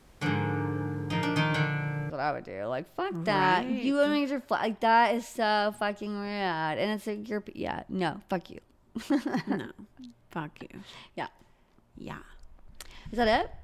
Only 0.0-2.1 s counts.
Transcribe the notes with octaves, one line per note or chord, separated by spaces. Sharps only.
G#2 D3 F3 A#3 D4
A#2 F3 A#3 D#4
D4
D#3 D#4
D3 D4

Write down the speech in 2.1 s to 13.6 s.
what I would do. Like, fuck that. Right. You to get your flag. Like, that is so fucking rude. And it's like, you're, yeah, no, fuck you. No. Fuck you. yeah. Yeah. Is that it?